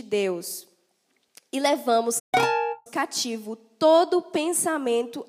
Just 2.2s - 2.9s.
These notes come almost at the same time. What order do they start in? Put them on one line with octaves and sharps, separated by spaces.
F#5 A#4 G#5 A5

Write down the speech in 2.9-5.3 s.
cativo todo pensamento